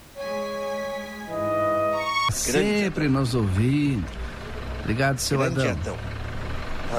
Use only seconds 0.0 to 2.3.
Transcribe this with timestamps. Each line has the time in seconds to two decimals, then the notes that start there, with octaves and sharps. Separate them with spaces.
0.17 G#3 C#5 G#5 B6
1.28 G#2 E3 D#5
1.92 A#5 C#6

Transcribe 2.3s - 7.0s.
sempre nos ouvindo. Obrigado, seu Grande Adão. Adão.